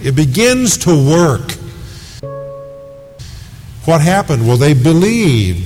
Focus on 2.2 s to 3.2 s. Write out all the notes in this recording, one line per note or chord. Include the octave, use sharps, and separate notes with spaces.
C#3 A4 C#5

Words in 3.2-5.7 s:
What happened? Well, they believed.